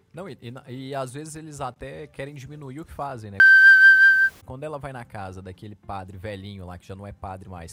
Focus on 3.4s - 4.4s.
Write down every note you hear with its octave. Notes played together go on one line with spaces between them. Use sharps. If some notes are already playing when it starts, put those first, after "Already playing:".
Already playing: G6